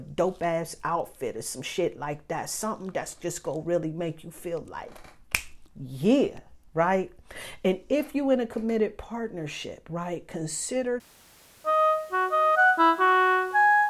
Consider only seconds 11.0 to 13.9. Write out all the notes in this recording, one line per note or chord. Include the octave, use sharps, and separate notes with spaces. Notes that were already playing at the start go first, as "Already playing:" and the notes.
D#5
F#4
D#5
F#5
E4
F#4
G#5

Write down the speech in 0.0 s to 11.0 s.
dope ass outfit, or some shit like that. Something that's just gonna really make you feel like, yeah, right? And if you're in a committed partnership, right, consider